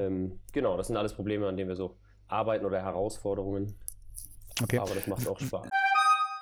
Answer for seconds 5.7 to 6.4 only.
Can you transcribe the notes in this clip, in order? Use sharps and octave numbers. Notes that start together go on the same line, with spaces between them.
G5
G5
D#6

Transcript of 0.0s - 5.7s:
Ähm, genau, das sind alles Probleme, an denen wir so arbeiten oder Herausforderungen. Okay. Aber das macht auch Spaß.